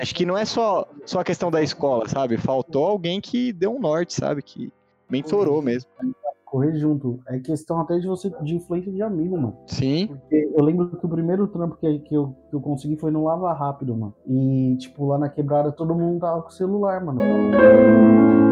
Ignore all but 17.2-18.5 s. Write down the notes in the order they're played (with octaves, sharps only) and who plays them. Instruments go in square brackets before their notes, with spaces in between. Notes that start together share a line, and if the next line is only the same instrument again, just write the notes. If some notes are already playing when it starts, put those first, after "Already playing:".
Already playing: [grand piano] G#3 B3 [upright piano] C#5
[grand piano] D#4
G#3
[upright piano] C#5
[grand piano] A2 [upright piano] C5
[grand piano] B3
A2
A2
C#4
C#4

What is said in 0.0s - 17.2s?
Acho que não é só, só a questão da escola, sabe? Faltou alguém que deu um norte, sabe? Que mentorou mesmo. Correr junto. É questão até de você de influência de amigo, mano. Sim. Porque eu lembro que o primeiro trampo que, que, eu, que eu consegui foi no Lava Rápido, mano. E, tipo, lá na quebrada todo mundo tava com celular, mano.